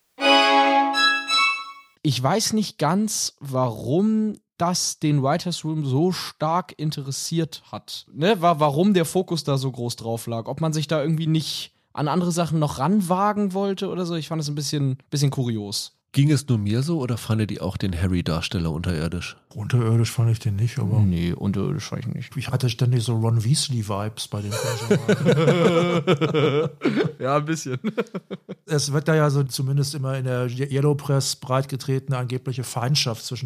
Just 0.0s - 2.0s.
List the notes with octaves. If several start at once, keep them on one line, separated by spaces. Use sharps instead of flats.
C#4 E4 G#4 D#6 F#6
E6 G#6
C#6 E6